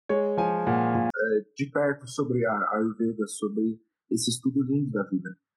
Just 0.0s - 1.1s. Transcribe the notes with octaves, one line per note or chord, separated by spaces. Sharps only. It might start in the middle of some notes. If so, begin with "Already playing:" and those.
G#3 C#5
F3 G#5
A#2 F#5
A#2